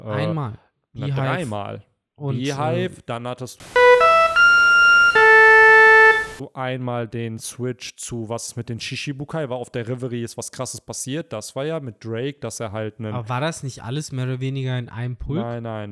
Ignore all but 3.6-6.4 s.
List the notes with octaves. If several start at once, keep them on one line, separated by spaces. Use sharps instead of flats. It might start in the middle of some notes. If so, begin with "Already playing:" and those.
B4
E5
F6
A4